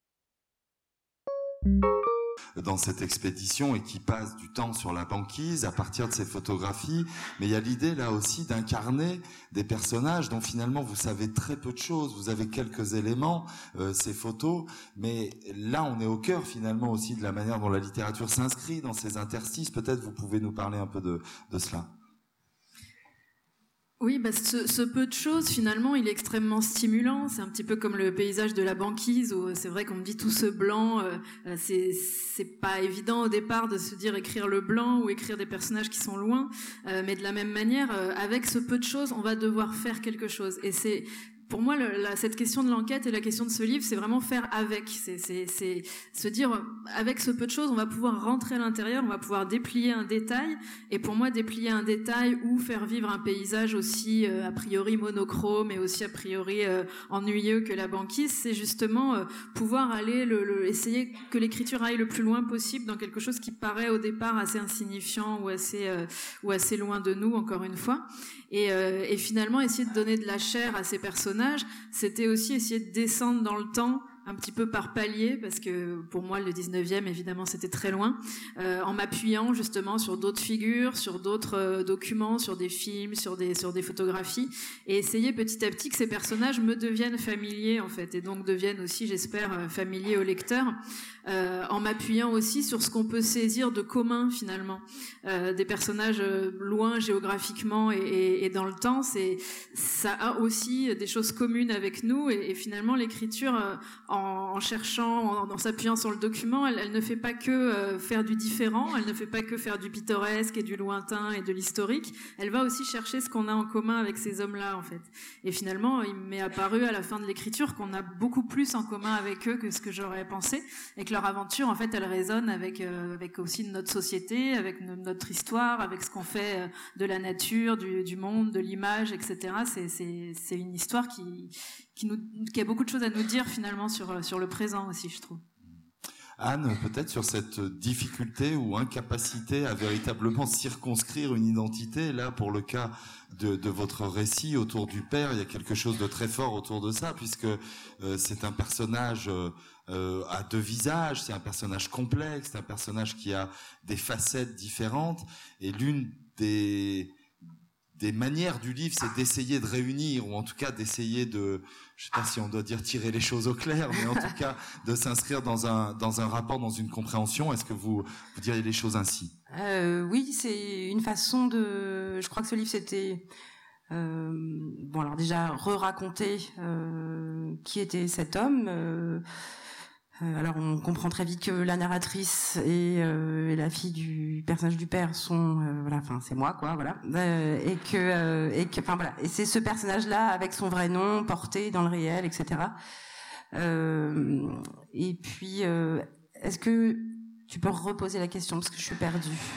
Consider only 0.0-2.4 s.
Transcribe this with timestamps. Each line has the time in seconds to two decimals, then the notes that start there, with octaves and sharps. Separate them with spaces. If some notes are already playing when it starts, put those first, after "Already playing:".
1.27 C#5
1.62 C2 G3
1.82 G#4 C5 A#5 C#6 E6
2.03 A#4 D6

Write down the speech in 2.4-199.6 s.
dans cette expédition et qui passent du temps sur la banquise à partir de ces photographies. Mais il y a l'idée là aussi d'incarner des personnages dont finalement vous savez très peu de choses. Vous avez quelques éléments, euh, ces photos, mais là, on est au cœur finalement aussi de la manière dont la littérature s'inscrit dans ces interstices. Peut-être vous pouvez nous parler un peu de, de cela. Oui, bah ce, ce, peu de choses, finalement, il est extrêmement stimulant. C'est un petit peu comme le paysage de la banquise, où c'est vrai qu'on me dit tout ce blanc, euh, c'est c'est pas évident au départ de se dire écrire le blanc ou écrire des personnages qui sont loin, euh, mais de la même manière, euh, avec ce peu de choses, on va devoir faire quelque chose. Et c'est pour moi, le, la, cette question de l'enquête et la question de ce livre, c'est vraiment faire avec. C'est se dire, avec ce peu de choses, on va pouvoir rentrer à l'intérieur, on va pouvoir déplier un détail. Et pour moi, déplier un détail ou faire vivre un paysage aussi euh, a priori monochrome et aussi a priori euh, ennuyeux que la banquise, c'est justement euh, pouvoir aller, le, le, essayer que l'écriture aille le plus loin possible dans quelque chose qui paraît au départ assez insignifiant ou assez euh, ou assez loin de nous, encore une fois. Et, euh, et finalement, essayer de donner de la chair à ces personnages c'était aussi essayer de descendre dans le temps un petit peu par palier parce que pour moi le 19e évidemment c'était très loin euh, en m'appuyant justement sur d'autres figures sur d'autres euh, documents sur des films sur des sur des photographies et essayer petit à petit que ces personnages me deviennent familiers en fait et donc deviennent aussi j'espère euh, familiers au lecteur euh, en m'appuyant aussi sur ce qu'on peut saisir de commun finalement euh, des personnages loin géographiquement et, et, et dans le temps. C'est ça a aussi des choses communes avec nous et, et finalement l'écriture en, cherchant, en, s'appuyant sur le document, elle, ne fait pas que euh, faire du différent, elle ne fait pas que faire du pittoresque et du lointain et de l'historique, elle va aussi chercher ce qu'on a en commun avec ces hommes-là, en fait. Et finalement, il m'est apparu à la fin de l'écriture qu'on a beaucoup plus en commun avec eux que ce que j'aurais pensé, et que leur aventure, en fait, elle résonne avec, euh, avec aussi notre société, avec notre histoire, avec ce qu'on fait euh, de la nature, du, du monde, de l'image, etc. C'est une histoire qui, qui, nous, qui a beaucoup de choses à nous dire finalement sur, sur le présent aussi, je trouve. Anne, peut-être sur cette difficulté ou incapacité à véritablement circonscrire une identité. Là, pour le cas de, de, votre récit autour du père, il y a quelque chose de très fort autour de ça, puisque euh, c'est un personnage euh, à deux visages, c'est un personnage complexe, c'est un personnage qui a des facettes différentes, et l'une des des manières du livre, c'est d'essayer de réunir, ou en tout cas d'essayer de, je sais pas si on doit dire tirer les choses au clair, mais en tout cas de s'inscrire dans un dans un rapport, dans une compréhension. Est-ce que vous vous diriez les choses ainsi? Euh, Oui, c'est une façon de. Je crois que ce livre c'était euh, bon alors déjà re-raconter euh, qui était cet homme. Euh, euh, alors on comprend très vite que la narratrice et, euh, la fille du personnage du père sont euh, voilà enfin c'est moi quoi voilà. Et que et que enfin voilà. Et c'est ce personnage là avec son vrai nom porté dans le réel etc et puis est-ce que tu peux reposer la question parce que je suis perdue.